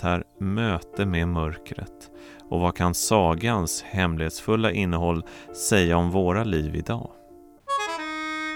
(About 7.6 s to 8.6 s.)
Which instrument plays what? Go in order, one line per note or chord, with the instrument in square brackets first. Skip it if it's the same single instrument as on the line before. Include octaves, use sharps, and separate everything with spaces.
[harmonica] C#5
G#4
E4
D#4